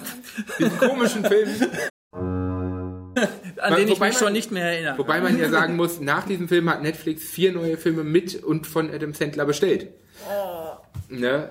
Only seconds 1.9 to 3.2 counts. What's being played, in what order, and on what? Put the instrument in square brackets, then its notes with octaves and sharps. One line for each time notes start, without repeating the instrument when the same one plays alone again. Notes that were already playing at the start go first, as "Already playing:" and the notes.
[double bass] F#2